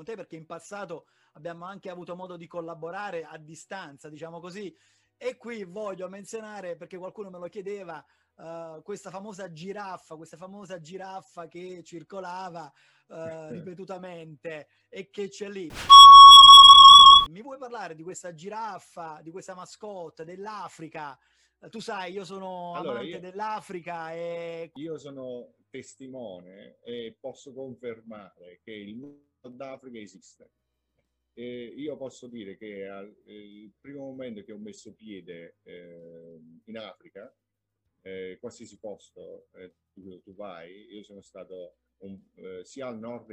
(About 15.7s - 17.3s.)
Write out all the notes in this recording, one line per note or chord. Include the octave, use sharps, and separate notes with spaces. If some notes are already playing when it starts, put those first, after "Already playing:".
C#6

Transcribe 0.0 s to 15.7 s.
te perché in passato abbiamo anche avuto modo di collaborare a distanza diciamo così e qui voglio menzionare, perché qualcuno me lo chiedeva, uh, questa famosa giraffa, questa famosa giraffa che circolava uh, ripetutamente e che c'è lì.